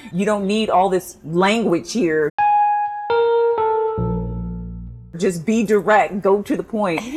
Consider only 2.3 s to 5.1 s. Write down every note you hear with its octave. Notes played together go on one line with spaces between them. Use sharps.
G#5
A#4
A4
A#1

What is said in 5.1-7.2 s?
Just be direct, go to the point.